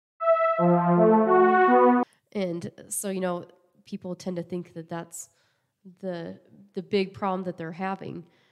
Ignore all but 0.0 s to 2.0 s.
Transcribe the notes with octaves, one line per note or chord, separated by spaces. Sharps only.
E5
F3
A3
F#4
B3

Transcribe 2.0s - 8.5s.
And so, you know, people tend to think that that's the the big problem that they're having.